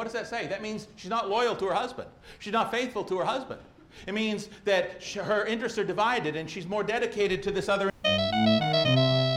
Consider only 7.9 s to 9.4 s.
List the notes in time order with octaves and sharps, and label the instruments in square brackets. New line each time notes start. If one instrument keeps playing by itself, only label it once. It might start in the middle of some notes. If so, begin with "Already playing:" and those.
[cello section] G2 [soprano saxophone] D#5
[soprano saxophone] E5
[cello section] A2 [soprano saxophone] F#5
[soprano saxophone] E5
[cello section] D#3 [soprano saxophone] F#5
[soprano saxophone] E5
[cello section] C3 [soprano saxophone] D#5
[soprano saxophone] E5